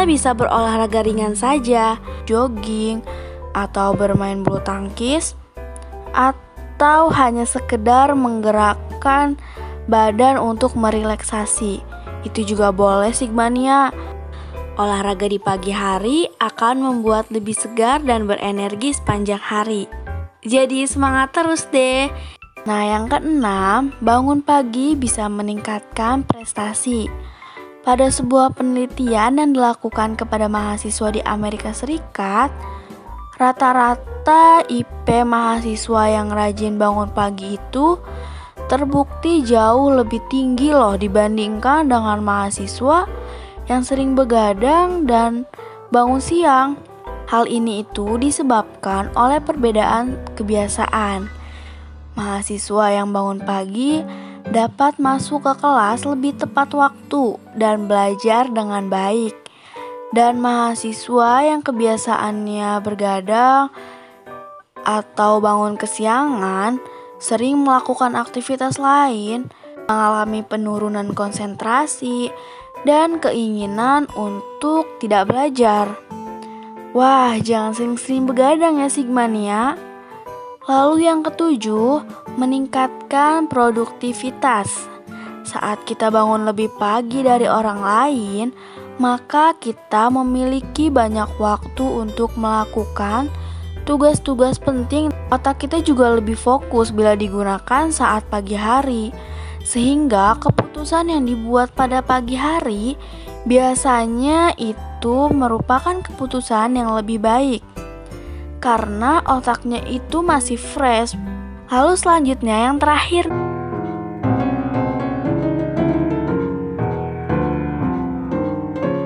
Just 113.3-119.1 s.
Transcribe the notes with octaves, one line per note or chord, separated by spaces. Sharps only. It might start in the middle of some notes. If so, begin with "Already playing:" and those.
Already playing: E2 B2 F4
G#2 E3
C2 B2 C4
C#4
C#2 B2 C4
C#4
C#2 C#3 E3 D4
D#4
D#4
D2 C#3 F3 E4
D#4
E4
A4
F#2 C#3 F3 A#4
E2 B2
D2 D3 F3 B4
C2 C3 F3
G2 D#3 C5
C5
C#3 F3 C#5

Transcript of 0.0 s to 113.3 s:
bisa berolahraga ringan saja, jogging, atau bermain bulu tangkis, atau hanya sekedar menggerakkan badan untuk merelaksasi. Itu juga boleh Sigmania. Olahraga di pagi hari akan membuat lebih segar dan berenergi sepanjang hari. Jadi semangat terus deh. Nah, yang keenam, bangun pagi bisa meningkatkan prestasi. Pada sebuah penelitian yang dilakukan kepada mahasiswa di Amerika Serikat, rata-rata IP mahasiswa yang rajin bangun pagi itu terbukti jauh lebih tinggi loh dibandingkan dengan mahasiswa yang sering begadang dan bangun siang. Hal ini itu disebabkan oleh perbedaan kebiasaan. Mahasiswa yang bangun pagi dapat masuk ke kelas lebih tepat waktu dan belajar dengan baik. Dan mahasiswa yang kebiasaannya bergadang atau bangun kesiangan sering melakukan aktivitas lain, mengalami penurunan konsentrasi dan keinginan untuk tidak belajar. Wah, jangan sering-sering begadang ya Sigmania. Lalu yang ketujuh, meningkatkan produktivitas. Saat kita bangun lebih pagi dari orang lain, maka kita memiliki banyak waktu untuk melakukan tugas-tugas penting. Otak kita juga lebih fokus bila digunakan saat pagi hari. Sehingga keputusan yang dibuat pada pagi hari biasanya itu merupakan keputusan yang lebih baik karena otaknya itu masih fresh. Lalu selanjutnya yang terakhir